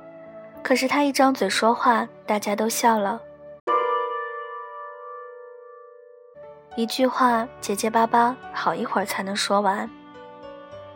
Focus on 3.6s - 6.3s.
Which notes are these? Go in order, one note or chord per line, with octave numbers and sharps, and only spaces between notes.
A#4 B4 D5 C6